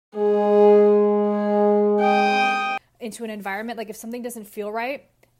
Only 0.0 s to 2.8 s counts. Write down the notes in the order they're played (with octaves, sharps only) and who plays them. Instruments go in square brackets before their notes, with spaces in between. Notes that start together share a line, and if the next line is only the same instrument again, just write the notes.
[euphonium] G#3 [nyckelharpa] G#4
[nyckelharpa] G#4
G5 D#6